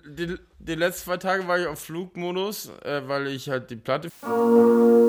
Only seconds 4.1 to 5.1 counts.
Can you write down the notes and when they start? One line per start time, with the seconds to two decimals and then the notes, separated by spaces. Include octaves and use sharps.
4.23 A#2 A#3 C#4
4.55 A#2 A#3 C#4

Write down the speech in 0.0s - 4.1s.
Die, die letzten zwei Tage war ich auf Flugmodus, äh, weil ich halt die Platte